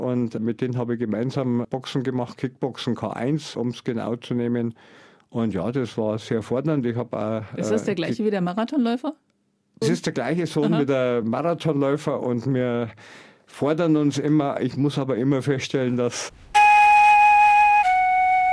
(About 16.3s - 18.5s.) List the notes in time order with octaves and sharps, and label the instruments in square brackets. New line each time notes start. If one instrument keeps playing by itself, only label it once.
[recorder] G#5
F#5